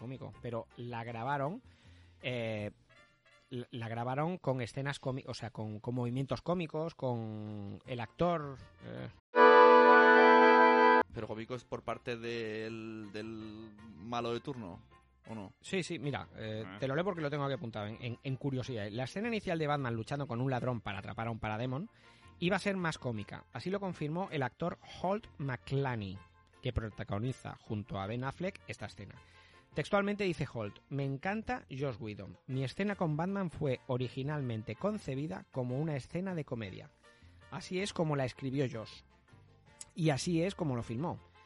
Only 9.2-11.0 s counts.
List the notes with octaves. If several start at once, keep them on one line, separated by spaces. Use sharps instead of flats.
B3 E4 A4 B4 D5
D5 F#5
E5 G5
E5 G5
E5 G5
E5 G5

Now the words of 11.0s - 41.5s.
Pero cómico es por parte del, del malo de turno, ¿o no? Sí, sí, mira, eh, Ah. te lo leo porque lo tengo aquí apuntado en, en- en curiosidad. La escena inicial de Batman luchando con un ladrón para atrapar a un parademon iba a ser más cómica. Así lo confirmó el actor Holt McClany, que protagoniza junto a Ben Affleck esta escena. Textualmente dice Holt, me encanta Josh Whedon. Mi escena con Batman fue originalmente concebida como una escena de comedia. Así es como la escribió Josh. Y así es como lo filmó.